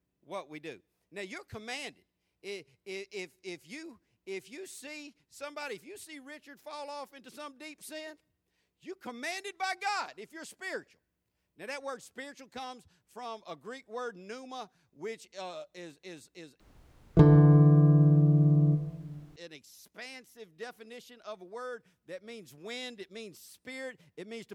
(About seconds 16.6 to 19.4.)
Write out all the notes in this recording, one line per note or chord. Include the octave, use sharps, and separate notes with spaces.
D3 E3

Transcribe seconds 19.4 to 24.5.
an expansive definition of a word that means wind, it means spirit, it means to